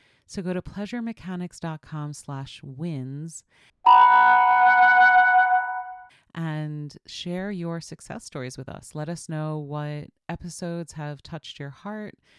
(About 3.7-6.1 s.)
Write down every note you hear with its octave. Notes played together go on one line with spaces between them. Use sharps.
F#5 A#5 B5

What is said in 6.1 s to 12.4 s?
and share your success stories with us. Let us know what episodes have touched your heart,